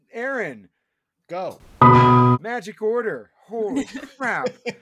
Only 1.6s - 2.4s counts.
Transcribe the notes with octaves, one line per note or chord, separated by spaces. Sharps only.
B2 B5 D#6